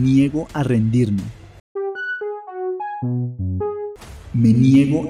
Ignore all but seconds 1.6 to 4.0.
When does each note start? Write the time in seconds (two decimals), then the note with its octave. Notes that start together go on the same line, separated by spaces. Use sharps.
1.75 G4
1.95 F#6
2.21 G#4
2.47 F#4
2.80 G#5
3.02 B2
3.39 F#2
3.60 G#4